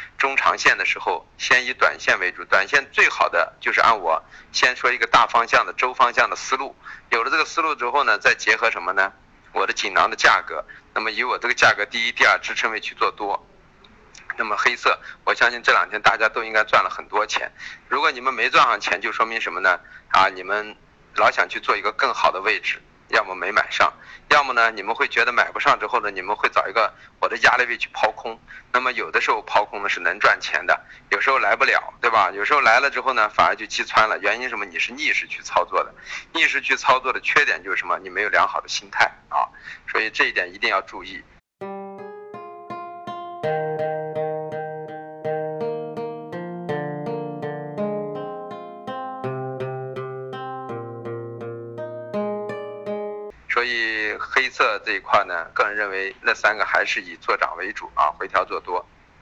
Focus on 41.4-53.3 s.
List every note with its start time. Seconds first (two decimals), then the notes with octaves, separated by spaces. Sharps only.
41.61 G3
41.98 G#4
42.34 F4
42.70 F4
43.07 F4
43.43 D#3
43.79 D#3
44.15 D#3
44.52 D#3
44.88 D#3
45.25 D#3
45.61 A#3
45.97 A#3
46.32 F3
46.69 D3
47.06 A#3
47.42 D3
47.78 G#3
48.15 C4
48.51 F4
48.87 C4
49.24 C3
49.60 C3
49.96 C3
50.33 C4
50.69 A#2
51.05 A#2
51.41 A#2
51.78 D#4
52.14 G#3
52.49 D5
52.86 G#3